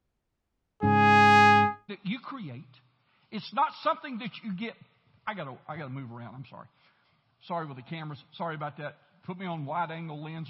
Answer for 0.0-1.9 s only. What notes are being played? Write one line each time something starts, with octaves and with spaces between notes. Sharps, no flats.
G#2 C#3 G#4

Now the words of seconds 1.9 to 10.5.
that you create. It's not something that you get. I gotta, I gotta move around. I'm sorry. Sorry with the cameras. Sorry about that. Put me on wide angle lens